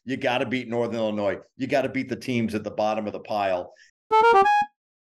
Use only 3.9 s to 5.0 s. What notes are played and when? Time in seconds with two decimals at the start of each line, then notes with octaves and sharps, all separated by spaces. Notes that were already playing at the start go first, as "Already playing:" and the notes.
4.12 A4
4.23 A#4
4.34 G4
4.45 G#5